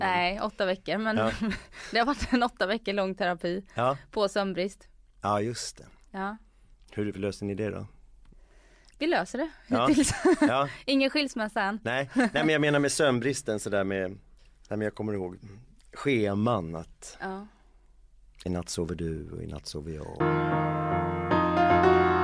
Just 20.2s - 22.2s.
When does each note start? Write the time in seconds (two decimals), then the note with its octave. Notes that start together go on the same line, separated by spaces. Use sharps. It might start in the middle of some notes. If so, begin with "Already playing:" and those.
Already playing: F2 D#3 F4
20.52 D#3
20.91 F2
21.31 F2 D#4
21.57 F4
21.70 F2
21.83 F#4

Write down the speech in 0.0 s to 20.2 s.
Men... Nej, åtta veckor men Ja. det har varit en åtta veckor lång terapi Ja. på sömnbrist. ja, just det. Ja, Hur löser ni det då? vi löser det hittills. Ja, Ingen skilsmässa än. nej, nej men jag menar med sömnbristen sådär med, nej men jag kommer ihåg scheman att Ja. i natt sover du och i natt sover jag.